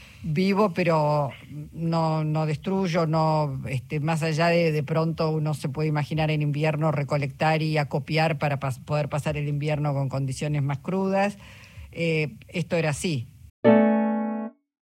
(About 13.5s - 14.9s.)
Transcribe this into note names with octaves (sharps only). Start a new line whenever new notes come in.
A3 B3 C#4 A4 D5